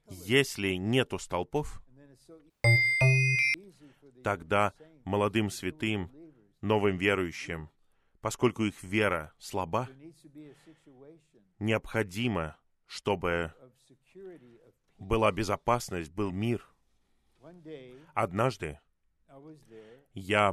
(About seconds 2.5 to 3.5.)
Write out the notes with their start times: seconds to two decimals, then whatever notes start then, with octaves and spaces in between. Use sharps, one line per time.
2.64 A#2 C7
3.01 C3 D#7
3.39 D7